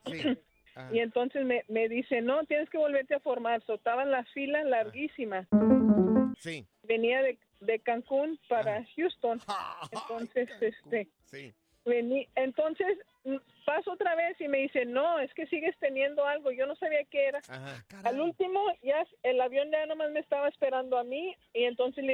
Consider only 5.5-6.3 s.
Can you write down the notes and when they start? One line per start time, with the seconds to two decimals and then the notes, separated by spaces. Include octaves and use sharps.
5.52 G#3
5.61 A3
5.70 C4
5.80 A3
5.89 G#3
5.97 F#3
6.07 A3
6.16 C4